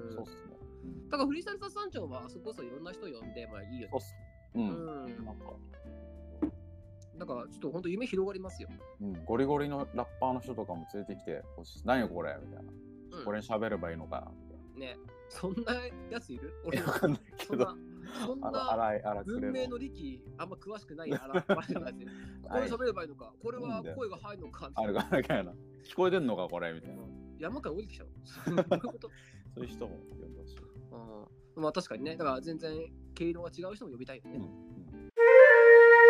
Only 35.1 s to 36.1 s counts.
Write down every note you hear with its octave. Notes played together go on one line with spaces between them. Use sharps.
A#4
C5
D5
A#4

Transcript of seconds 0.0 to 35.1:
うんそうっすね。うんだから、フリースタイル雑談長は、あそこそいろんな人呼んで、まあいいよそう。うん。うん。なんか、だから、ちょっと本当夢広がりますよ。うん、ゴリゴリのラッパーの人とかも連れてきてほしい。何よこれみたいな。うんこれに喋ればいいのかなみたいね、そんなやついる？な。俺えわかんないけど。そんな。文明の力あんま詳しくないあら これ喋ればいいのかこれは声が入るのかあるが、みたいな。聞こえてんのかこれみたいな。山から降りてきちゃうそういうこと、そういう人も呼んでほしい。うん、まあ確かにね。だから全然毛色が違う人も呼びたいよね、